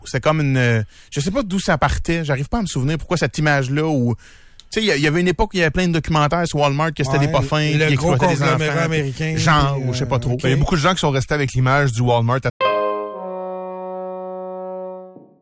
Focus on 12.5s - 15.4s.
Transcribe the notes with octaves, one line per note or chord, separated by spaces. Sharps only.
G#2 C5 D#5
F#3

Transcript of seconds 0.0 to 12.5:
C'est comme une, euh, je sais pas d'où ça partait. J'arrive pas à me souvenir pourquoi cette image là où tu sais, il y avait une époque où il y avait plein de documentaires sur Walmart que c'était Ouais, des pas fins, le qui gros conglomérat enfants. américain, Genre, puis, ou je sais pas euh, trop. Ben, Il y a beaucoup de gens qui sont restés avec l'image du Walmart à